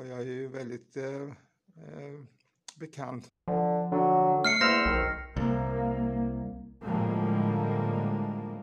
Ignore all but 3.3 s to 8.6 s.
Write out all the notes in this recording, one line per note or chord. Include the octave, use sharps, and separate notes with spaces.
D3 F3
D3 F#3
A3 F6 C7 C#7
E2 A#3 C5 E6 F6 A#6
B1 D#3
C2 A#3
A2 D3 F3 G3 G#3 A#3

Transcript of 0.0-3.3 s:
jag är ju väldigt eh, eh, bekant